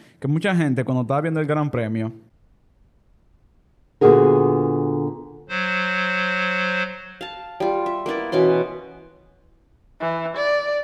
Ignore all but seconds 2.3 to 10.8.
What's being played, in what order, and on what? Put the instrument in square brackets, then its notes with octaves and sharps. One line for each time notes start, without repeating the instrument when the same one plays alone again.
[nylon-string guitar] A#2 D3 B3 F#4 G#4 A#4
[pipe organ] F#3 C5
[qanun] F5 A5
G3 F4
E5
A#3 B3 E4 D5
B2 E3 C#4 C6
[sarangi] E3
D5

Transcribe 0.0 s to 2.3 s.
que mucha gente cuando estaba viendo el Gran Premio